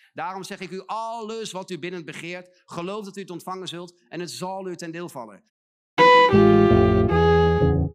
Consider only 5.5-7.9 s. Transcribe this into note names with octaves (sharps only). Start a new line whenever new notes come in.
B4
A1 G#3 F4 G4
A1 F2 A2
E2 G#4
D1 E2 C#3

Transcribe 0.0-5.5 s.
Daarom zeg ik u, alles wat u binnen begeert, geloof dat u het ontvangen zult. En het zal u ten deel vallen.